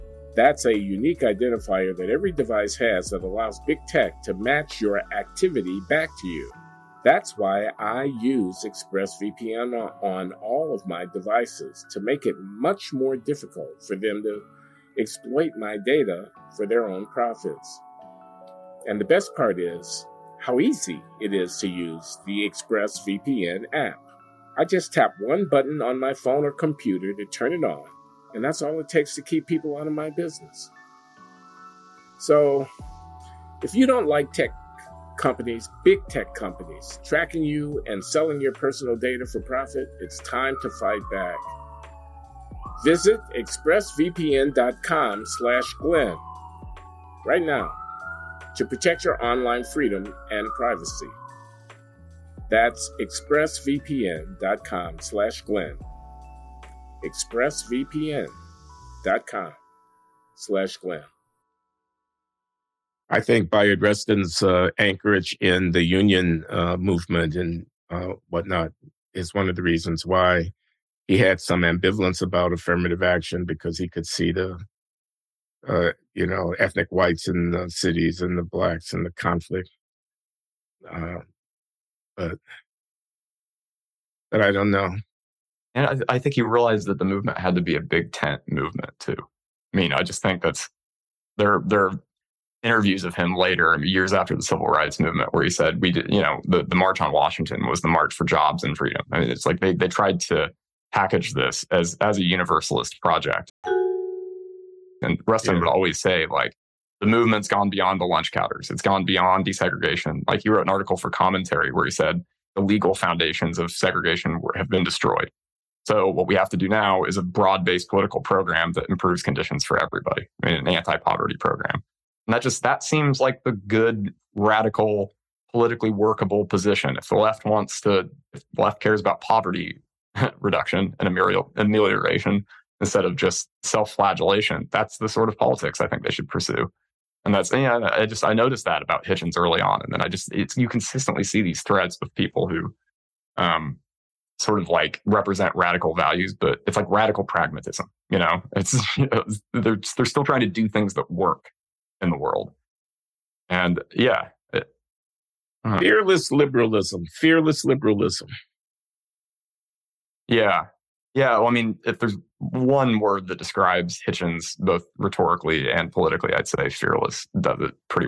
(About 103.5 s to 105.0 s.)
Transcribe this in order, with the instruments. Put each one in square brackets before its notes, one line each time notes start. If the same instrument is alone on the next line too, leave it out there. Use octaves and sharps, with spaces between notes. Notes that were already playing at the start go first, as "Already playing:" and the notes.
[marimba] F#4 G4 A4 F#5 G#5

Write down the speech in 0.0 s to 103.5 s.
That's a unique identifier that every device has that allows big tech to match your activity back to you. That's why I use ExpressVPN on all of my devices to make it much more difficult for them to exploit my data for their own profits. And the best part is how easy it is to use the ExpressVPN app. I just tap one button on my phone or computer to turn it on, and that's all it takes to keep people out of my business. So, if you don't like tech companies, big tech companies, tracking you and selling your personal data for profit, it's time to fight back. Visit expressvpn.com slash Glenn right now to protect your online freedom and privacy. That's expressvpn.com slash Glenn. expressvpn.com slash Glenn. I think Bayard Rustin's uh, anchorage in the union uh, movement and uh, whatnot is one of the reasons why he had some ambivalence about affirmative action because he could see the uh, you know ethnic whites in the cities and the blacks and the conflict uh, but but i don't know and I, I think he realized that the movement had to be a big tent movement too i mean i just think that's there there are interviews of him later years after the civil rights movement where he said we did you know the, the march on washington was the march for jobs and freedom i mean it's like they, they tried to package this as as a universalist project.